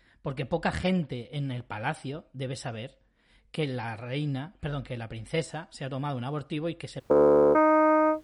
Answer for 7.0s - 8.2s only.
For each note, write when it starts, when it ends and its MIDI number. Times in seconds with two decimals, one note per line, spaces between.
7.10 7.52 38
7.55 8.13 63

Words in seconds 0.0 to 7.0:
porque poca gente en el palacio debe saber que la reina, perdón, que la princesa se ha tomado un abortivo y que se